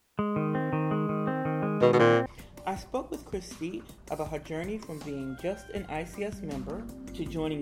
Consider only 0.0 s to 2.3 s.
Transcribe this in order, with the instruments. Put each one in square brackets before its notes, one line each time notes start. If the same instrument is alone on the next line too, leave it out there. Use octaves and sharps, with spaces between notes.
[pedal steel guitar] G#3
D#3
C4
D#3
G#3
D#3
C4
D#3
G#3
[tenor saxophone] B2 [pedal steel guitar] D#3
[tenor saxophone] B2
[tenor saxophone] A#2 [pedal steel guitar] C4